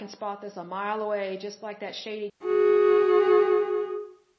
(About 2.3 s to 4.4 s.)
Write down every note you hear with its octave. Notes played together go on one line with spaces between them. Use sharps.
F#4 G#4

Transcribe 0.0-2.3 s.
can spot this a mile away, just like that shady